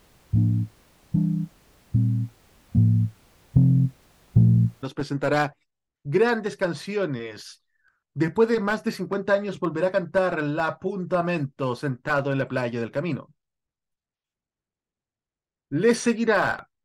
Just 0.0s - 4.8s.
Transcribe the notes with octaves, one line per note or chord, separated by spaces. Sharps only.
A2 F3 A#3 D4
E3 G3 D4
A#2 G3 C4
A2 F3 A#3
C3 F3 C4
A#2 F3 A3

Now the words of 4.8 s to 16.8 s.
nos presentará grandes canciones. Después de más de 50 años volverá a cantar La Puntamento sentado en la playa del camino. Le seguirá